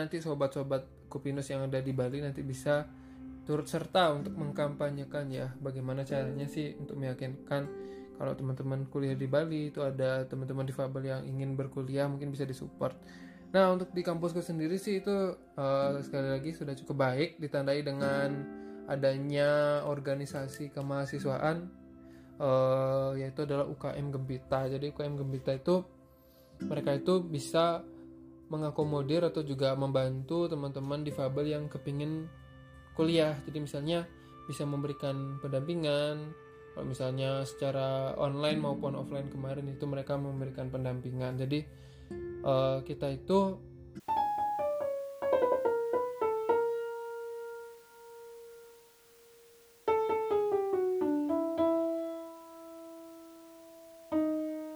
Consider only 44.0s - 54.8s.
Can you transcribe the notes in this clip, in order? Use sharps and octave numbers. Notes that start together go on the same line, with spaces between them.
A5
G#5
G#5
D5
C#5
C#5
C5
B4
C5
A#4
B4
A4
A#4
A4
A4
G#4
G4
F#4
D4
E4
E4
D#4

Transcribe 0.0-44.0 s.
nanti sobat-sobat Kupinus yang ada di Bali nanti bisa turut serta untuk mengkampanyekan ya bagaimana caranya sih untuk meyakinkan kalau teman-teman kuliah di Bali itu ada teman-teman difabel yang ingin berkuliah mungkin bisa disupport Nah untuk di kampusku sendiri sih itu uh, sekali lagi sudah cukup baik ditandai dengan adanya organisasi kemahasiswaan uh, yaitu adalah UKM Gembita. Jadi UKM Gembita itu mereka itu bisa mengakomodir atau juga membantu teman-teman difabel yang kepingin kuliah. Jadi misalnya bisa memberikan pendampingan, kalau misalnya secara online maupun offline kemarin itu mereka memberikan pendampingan. Jadi uh, kita itu